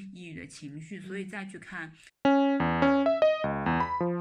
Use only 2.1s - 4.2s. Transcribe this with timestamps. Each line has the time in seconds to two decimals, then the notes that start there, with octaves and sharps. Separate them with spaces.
2.25 C#4
2.60 E2
2.82 C#4
3.06 E5
3.22 D#5
3.44 C#2
3.66 E2
3.80 B5
4.00 F3